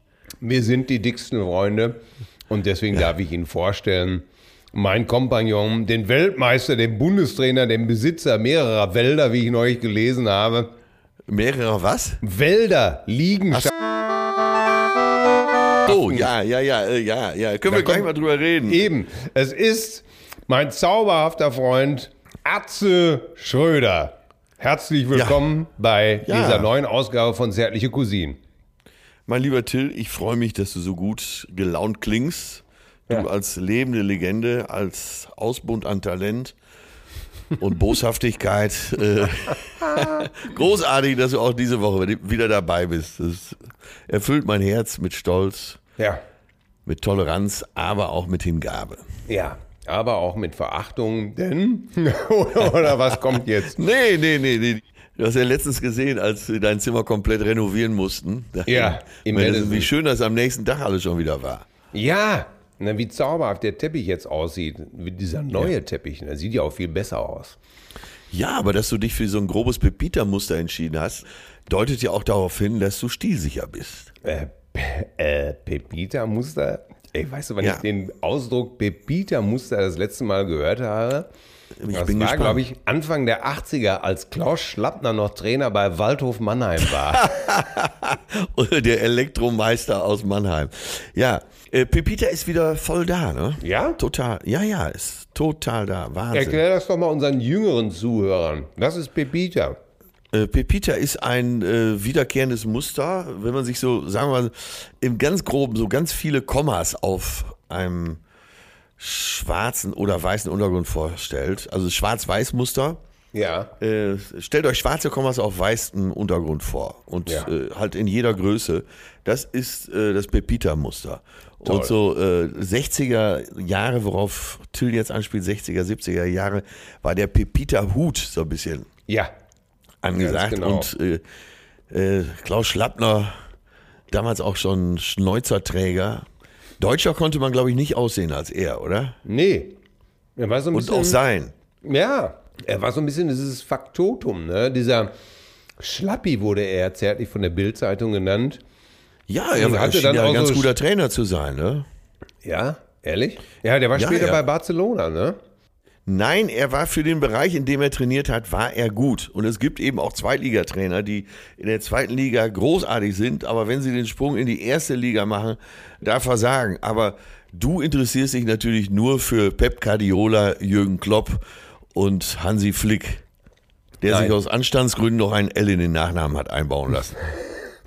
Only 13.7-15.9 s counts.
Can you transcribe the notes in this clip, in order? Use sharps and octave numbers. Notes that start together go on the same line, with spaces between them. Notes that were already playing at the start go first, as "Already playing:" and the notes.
Already playing: E4
A3
G4
A3
A5
G4 G5
B3 E5
D4 B4
B4
B3 D5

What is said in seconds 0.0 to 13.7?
Wir sind die dicksten Freunde und deswegen darf ich Ihnen vorstellen, mein Kompagnon, den Weltmeister, den Bundestrainer, den Besitzer mehrerer Wälder, wie ich neulich gelesen habe. Mehrere was? Wälder, Ach Liegenschaften.